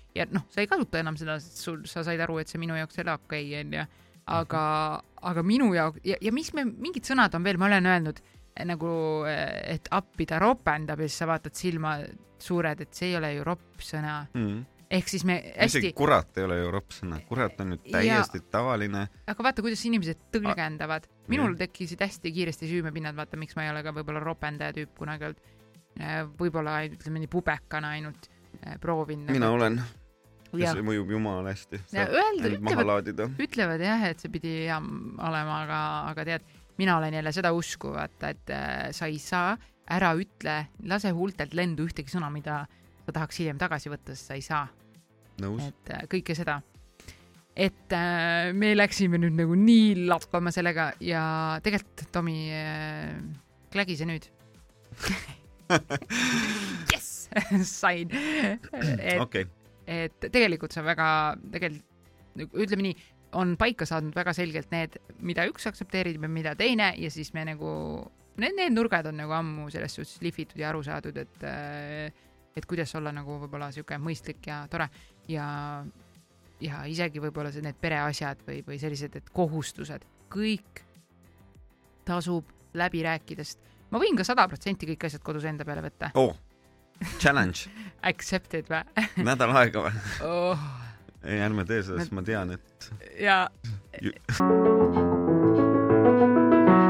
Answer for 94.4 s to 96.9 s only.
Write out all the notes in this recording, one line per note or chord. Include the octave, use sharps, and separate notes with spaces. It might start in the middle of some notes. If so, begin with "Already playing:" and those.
Already playing: F#3 C#4
A3
A3
F2
F2
F2
E3
A2
C#4
C#4
A2
B3
B3
E4
E4
F#3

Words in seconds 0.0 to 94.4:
ja noh, sa ei kasuta enam seda, sul, sa said aru, et see minu jaoks ei ole okei okay,, onju. aga, aga minu jaoks ja, ja mis me, mingid sõnad on veel, ma olen öelnud eh, nagu, et appi ta ropendab ja siis sa vaatad silma suured, et see ei ole ju ropp sõna, Mm. ehk siis me isegi hästi, kurat ei ole ju ropp sõna, kurat on ju täiesti ja... tavaline. aga vaata, kuidas inimesed tõlgendavad. minul tekkisid hästi kiiresti süümepinnad, vaata, miks ma ei ole ka võib-olla ropendaja tüüp kunagi olnud. võib-olla ütleme nii pubekana ainult proovinud. mina olen, ja see mõjub jumala hästi. Öelda- ütlevad- ütlevad jah, et see pidi hea olema, aga, aga tead, mina olen jälle seda usku, vaata, et äh, sa ei saa, ära ütle, lase huultelt lendu ühtegi sõna, mida sa tahaks hiljem tagasi võtta, sest sa ei saa. et äh, kõike seda. et äh, me läksime nüüd nagu nii lappama sellega ja tegelikult, Tomi äh,, klägise nüüd. jess, sain. okei, et tegelikult see on väga, tegelikult ütleme nii, on paika saanud väga selgelt need, mida üks aktsepteerib ja mida teine ja siis me nagu, need, need nurgad on nagu ammu selles suhtes lihvitud ja aru saadud, et et kuidas olla nagu võib-olla niisugune mõistlik ja tore ja ja isegi võib-olla need pereasjad või, või sellised, et kohustused, kõik tasub läbi rääkidest. ma võin ka sada protsenti kõik asjad kodus enda peale võtta. oo, challenge, Accepted või nädal aega või? oh,? ei, ärme tee seda, sest ma tean, et ja you,